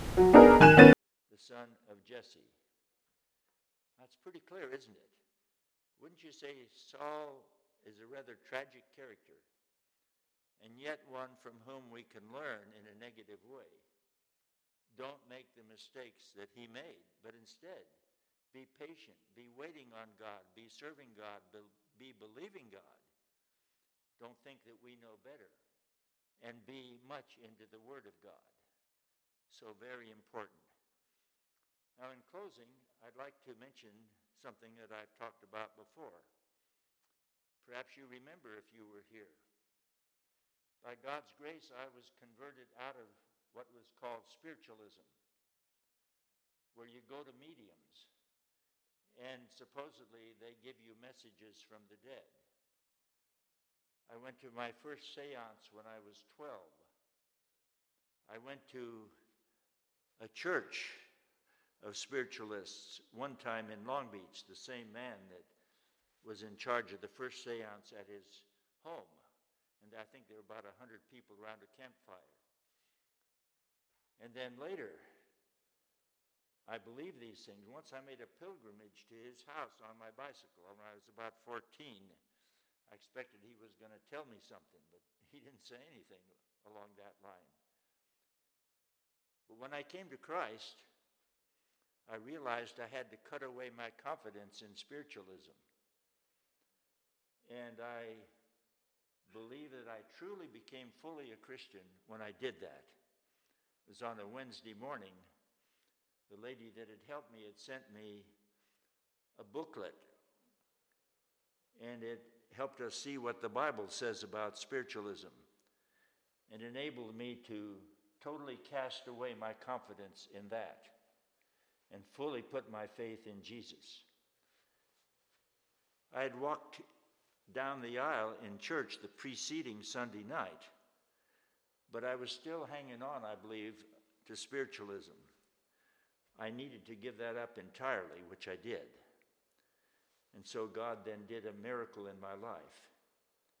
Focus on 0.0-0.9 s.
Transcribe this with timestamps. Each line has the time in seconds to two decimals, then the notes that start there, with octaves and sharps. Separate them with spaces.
0.17 F#3
0.33 B3 D4 D#4 G#4 A#4
0.60 D#3 G#5 F#6 E7
0.77 D#3 B3 C#4 A6 D#7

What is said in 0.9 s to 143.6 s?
the son of Jesse. That's pretty clear, isn't it? Wouldn't you say Saul is a rather tragic character, and yet one from whom we can learn in a negative way? Don't make the mistakes that he made, but instead be patient, be waiting on God, be serving God, be believing God. Don't think that we know better, and be much into the Word of God. So, very important. Now, in closing, I'd like to mention something that I've talked about before. Perhaps you remember if you were here. By God's grace, I was converted out of what was called spiritualism, where you go to mediums and supposedly they give you messages from the dead. I went to my first seance when I was 12. I went to a church of spiritualists one time in Long Beach, the same man that was in charge of the first seance at his home. And I think there were about 100 people around a campfire. And then later, I believe these things. Once I made a pilgrimage to his house on my bicycle when I was about 14. I expected he was going to tell me something, but he didn't say anything along that line. But when I came to Christ, I realized I had to cut away my confidence in spiritualism. And I believe that I truly became fully a Christian when I did that. Was on a Wednesday morning. The lady that had helped me had sent me a booklet, and it helped us see what the Bible says about spiritualism and enabled me to totally cast away my confidence in that and fully put my faith in Jesus. I had walked down the aisle in church the preceding Sunday night, but I was still hanging on, I believe, to spiritualism. I needed to give that up entirely, which I did. And so God then did a miracle in my life.